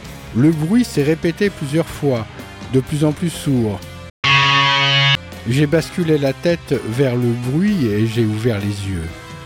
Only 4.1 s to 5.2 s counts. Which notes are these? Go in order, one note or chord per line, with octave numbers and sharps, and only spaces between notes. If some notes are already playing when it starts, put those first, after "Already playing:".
C#3